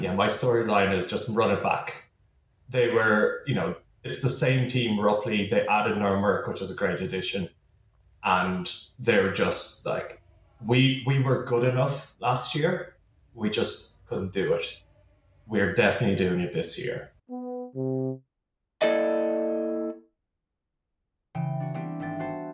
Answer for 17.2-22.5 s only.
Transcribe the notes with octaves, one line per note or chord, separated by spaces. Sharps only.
B3
C3
A#3 E4 A4 D5 D#5
C#3 E3 G5
D4 F#4
G3 B3 C4 D4 E4 G4
G#1 E5 G5 A6
B3 F#4 C5 A5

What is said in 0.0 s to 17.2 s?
yeah, my storyline is just run it back. They were, you know, it's the same team roughly. They added Mørk, which is a great addition. And they're just like, we we were good enough last year. We just couldn't do it. We're definitely doing it this year.